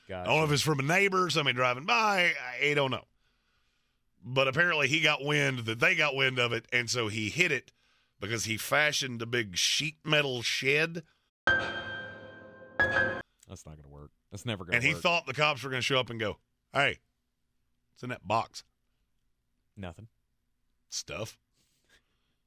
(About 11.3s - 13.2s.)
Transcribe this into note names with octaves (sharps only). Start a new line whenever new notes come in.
G6
G#6
G6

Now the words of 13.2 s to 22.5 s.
That's not going to work. That's never going to work. And he work. thought the cops were going to show up and go, "Hey, it's in that box? Nothing. Stuff."